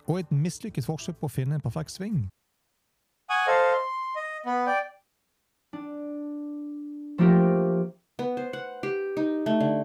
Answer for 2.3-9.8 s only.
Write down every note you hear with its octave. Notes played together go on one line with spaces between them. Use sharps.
F#5 G#5 C#6 D#6
A4 C5 D#5 F5
C6
D#5
B3
D5 G5
D4
F3 A3 A#3 F4 G4 A#4
B3
C5
F#5
G4
D#4
A3
D3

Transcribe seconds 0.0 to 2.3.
og et mislykket forsøk på å finne en perfekt sving